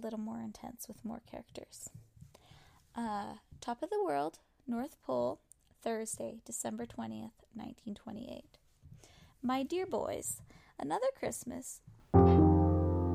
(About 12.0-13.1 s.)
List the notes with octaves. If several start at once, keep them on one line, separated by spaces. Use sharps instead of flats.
F2 G4
D#3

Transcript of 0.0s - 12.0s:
little more intense with more characters. Uh, top of the world, North Pole, Thursday, December 20th, 1928. My dear boys, another Christmas.